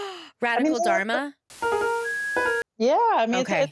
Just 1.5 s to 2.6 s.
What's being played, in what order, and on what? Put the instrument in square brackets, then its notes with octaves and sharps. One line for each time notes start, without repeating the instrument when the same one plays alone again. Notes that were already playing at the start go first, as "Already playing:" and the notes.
[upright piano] A#4 [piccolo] A#5
[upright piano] G#4
A#4
[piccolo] G#6
[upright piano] B4
A#4